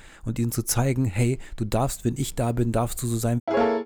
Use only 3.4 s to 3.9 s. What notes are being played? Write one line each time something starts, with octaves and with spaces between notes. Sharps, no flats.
A#3 E4 G#4 A4 C#5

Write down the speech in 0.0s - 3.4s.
und ihnen zu zeigen, hey, du darfst, wenn ich da bin, darfst du so sein,